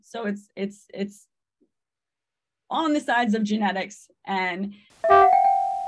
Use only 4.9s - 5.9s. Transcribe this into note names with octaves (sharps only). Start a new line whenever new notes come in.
E5
G4 F5
F#5
G5
G5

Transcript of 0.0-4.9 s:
So it's it's it's on the sides of genetics and